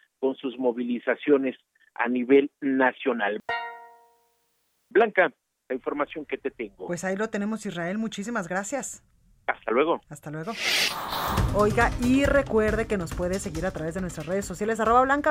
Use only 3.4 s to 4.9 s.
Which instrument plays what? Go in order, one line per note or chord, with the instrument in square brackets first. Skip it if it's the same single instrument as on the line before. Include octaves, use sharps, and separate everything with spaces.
[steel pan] A#4 F5 F#5 A#5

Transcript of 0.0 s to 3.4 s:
con sus movilizaciones a nivel nacional.